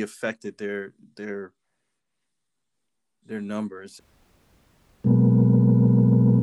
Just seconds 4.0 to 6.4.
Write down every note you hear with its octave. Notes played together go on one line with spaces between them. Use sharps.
B2 F#3 G#3 A#3 B3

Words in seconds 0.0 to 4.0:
affected their their their numbers.